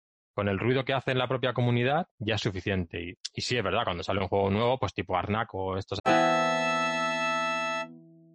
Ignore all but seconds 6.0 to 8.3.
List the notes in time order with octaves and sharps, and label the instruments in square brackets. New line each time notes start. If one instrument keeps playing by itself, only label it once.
[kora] E3 B3 C4 [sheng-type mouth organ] E5 A5 E6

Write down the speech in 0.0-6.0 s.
con el ruido que hace en la propia comunidad ya es suficiente. Y, y sí, es verdad, cuando sale un juego nuevo, pues tipo Arnak o estos